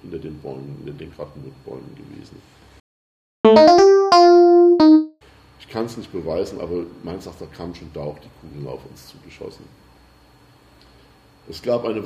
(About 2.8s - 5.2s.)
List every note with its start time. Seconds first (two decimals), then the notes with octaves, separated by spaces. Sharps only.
3.45 A3
3.56 D#4
3.67 F4
3.78 G4
4.12 F4
4.80 D#4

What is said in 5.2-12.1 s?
Ich kann es nicht beweisen, aber meines Erachtens kamen schon da auch die Kugeln auf uns zugeschossen. Es gab eine